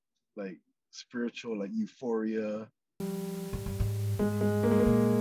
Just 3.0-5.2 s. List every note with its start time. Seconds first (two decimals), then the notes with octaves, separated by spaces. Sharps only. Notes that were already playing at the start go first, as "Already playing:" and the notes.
Already playing: F3 G3
3.53 G#2
3.66 G2
3.80 G#2
4.19 G#2 G#3
4.41 G#3
4.63 A#3
4.71 G#3
4.79 A#3
4.86 A#2